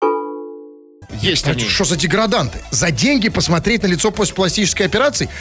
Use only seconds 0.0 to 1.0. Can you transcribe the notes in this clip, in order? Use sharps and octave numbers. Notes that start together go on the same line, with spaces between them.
D4 F4 A4 B4 G#5 C#6